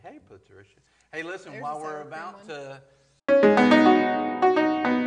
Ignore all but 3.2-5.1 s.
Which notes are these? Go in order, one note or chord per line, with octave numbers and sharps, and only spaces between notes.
C#4
G#3
B3
D#4
F#4
F#4
D#4
B3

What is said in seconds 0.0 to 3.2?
Hey, Patricia. Hey, listen, There's while a we're sour cream about one. to